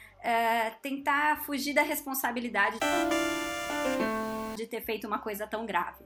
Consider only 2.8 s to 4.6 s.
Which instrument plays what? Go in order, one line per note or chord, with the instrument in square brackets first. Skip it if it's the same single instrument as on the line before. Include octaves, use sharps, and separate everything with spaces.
[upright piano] D4 [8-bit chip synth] E5 G5
[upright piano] F4
E4
[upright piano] E4 [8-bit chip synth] D5 F5
[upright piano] D4
C4
A3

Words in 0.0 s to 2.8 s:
uh, tentar fugir da responsabilidade